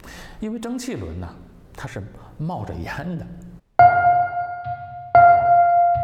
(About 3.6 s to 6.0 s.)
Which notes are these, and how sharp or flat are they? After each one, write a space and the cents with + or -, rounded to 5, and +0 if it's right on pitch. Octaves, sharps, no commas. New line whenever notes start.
F5 +20
F5 -5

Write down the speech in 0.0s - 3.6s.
因为蒸汽轮呢，它是冒着烟的，